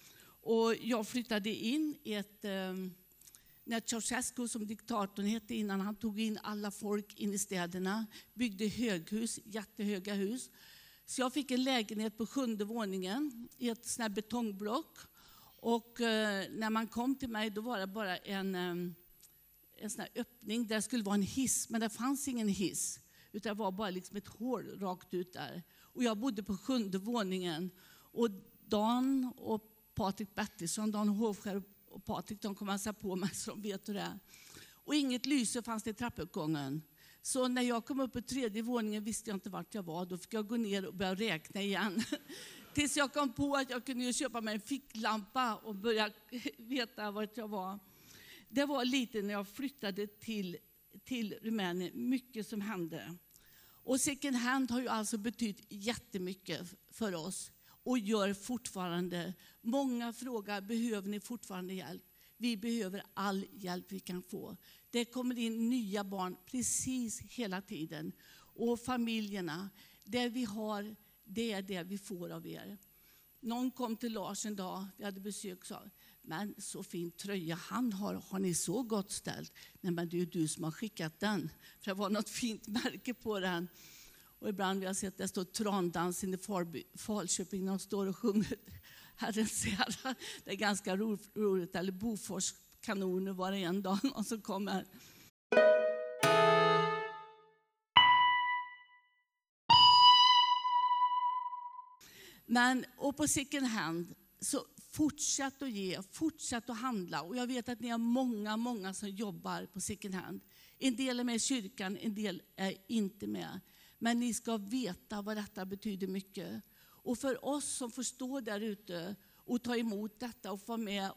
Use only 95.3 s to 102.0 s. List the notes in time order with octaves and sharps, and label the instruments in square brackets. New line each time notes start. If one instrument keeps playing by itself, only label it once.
[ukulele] B4 D#5
[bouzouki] E3 [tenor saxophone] G#4 [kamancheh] A4
[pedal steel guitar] B5
[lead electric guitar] A#5 B5